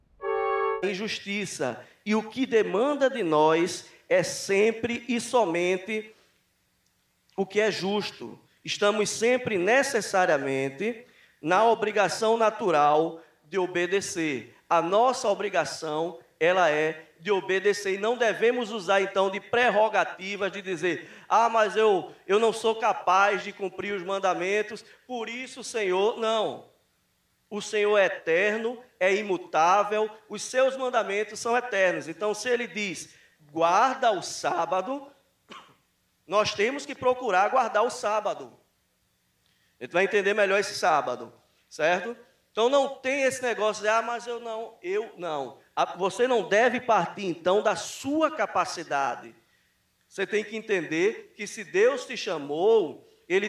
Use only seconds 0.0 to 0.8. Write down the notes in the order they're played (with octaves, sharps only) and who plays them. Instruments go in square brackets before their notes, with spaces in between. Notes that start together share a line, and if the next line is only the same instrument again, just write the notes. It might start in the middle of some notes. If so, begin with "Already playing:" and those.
[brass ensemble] G4 A4 C#5